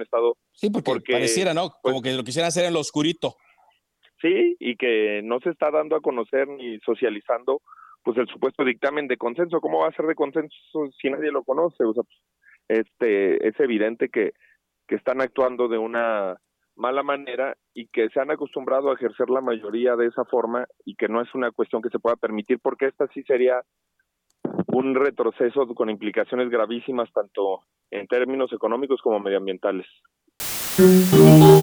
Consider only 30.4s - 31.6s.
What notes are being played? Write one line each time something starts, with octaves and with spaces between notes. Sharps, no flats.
F#3
D#3 A#3 G4
D#4
G4 G#4